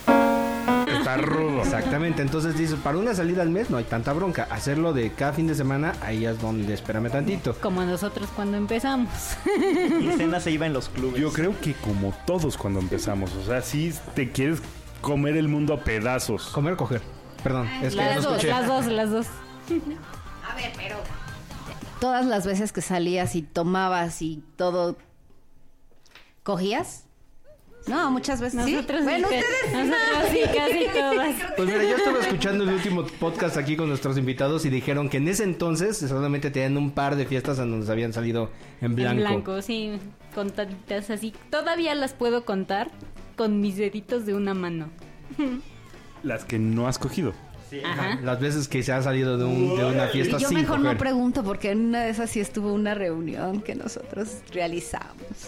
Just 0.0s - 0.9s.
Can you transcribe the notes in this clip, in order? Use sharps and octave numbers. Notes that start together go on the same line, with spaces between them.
A#3 C#4
B3